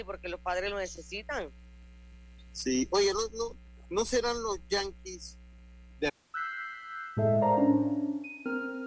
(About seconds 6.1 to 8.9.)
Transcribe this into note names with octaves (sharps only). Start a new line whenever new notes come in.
E6 F#6 G6 B6 C7
A2 G#3 A4 E5
A#4 C5 D5 F5 A5 A#5
C#4 D4
D#7
C4 A#4 F6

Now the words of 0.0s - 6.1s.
porque los padres lo necesitan. Sí, oye, no, no, no serán los Yankees, de